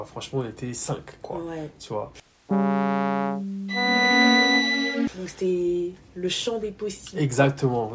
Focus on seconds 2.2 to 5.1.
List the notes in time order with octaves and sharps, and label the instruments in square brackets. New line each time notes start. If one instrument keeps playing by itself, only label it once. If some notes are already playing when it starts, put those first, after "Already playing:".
[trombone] C#3 [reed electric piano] G3
[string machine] A#3 C#4 [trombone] B3 [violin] B6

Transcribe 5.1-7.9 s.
donc c'était le champ des possibles Exactement.